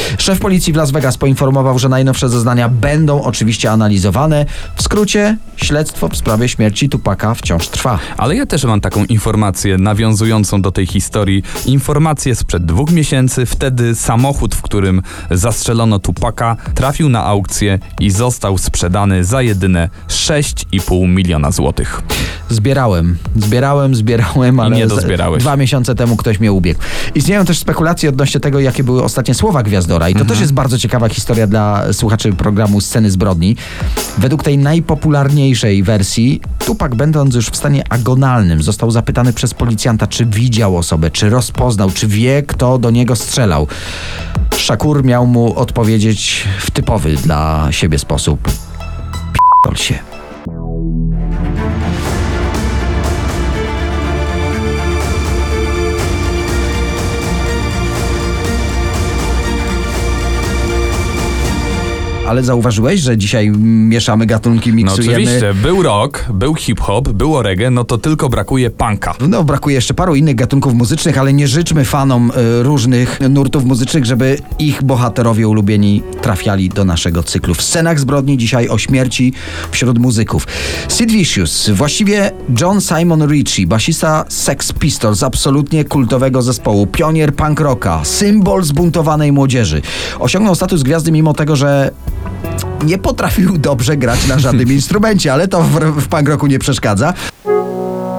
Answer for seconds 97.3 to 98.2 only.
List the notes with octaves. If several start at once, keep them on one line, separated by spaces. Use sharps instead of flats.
B2 F#3 F#4 G#4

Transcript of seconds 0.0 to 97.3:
Szef policji w Las Vegas poinformował, że najnowsze zeznania będą oczywiście analizowane. W skrócie, śledztwo w sprawie śmierci Tupaka wciąż trwa. Ale ja też mam taką informację nawiązującą do tej historii. Informację sprzed dwóch miesięcy. Wtedy samochód, w którym zastrzelono Tupaka, trafił na aukcję i został sprzedany za jedyne 6,5 miliona złotych. Zbierałem, zbierałem, zbierałem, ale nie z- dozbierałeś. dwa miesiące temu ktoś mnie ubiegł. Istnieją też spekulacje odnośnie tego, jakie były ostatnie słowa Gwiazdora i to też jest bardzo ciekawa historia dla słuchaczy programu Sceny Zbrodni. Według tej najpopularniejszej wersji, Tupak będąc już w stanie agonalnym, został zapytany przez policjanta, czy widział osobę, czy rozpoznał, czy wie, kto do niego strzelał. Szakur miał mu odpowiedzieć w typowy dla siebie sposób. P***ol się. Ale zauważyłeś, że dzisiaj mieszamy gatunki, No miksujemy. oczywiście, był rock, był hip-hop, było reggae, no to tylko brakuje punka. No, brakuje jeszcze paru innych gatunków muzycznych, ale nie życzmy fanom y, różnych nurtów muzycznych, żeby ich bohaterowie ulubieni trafiali do naszego cyklu. W scenach zbrodni dzisiaj o śmierci wśród muzyków. Sid Vicious, właściwie John Simon Ritchie, basista Sex Pistols, absolutnie kultowego zespołu, pionier punk rocka, symbol zbuntowanej młodzieży. Osiągnął status gwiazdy mimo tego, że あ! Nie potrafił dobrze grać na żadnym instrumencie, ale to w, w punk nie przeszkadza.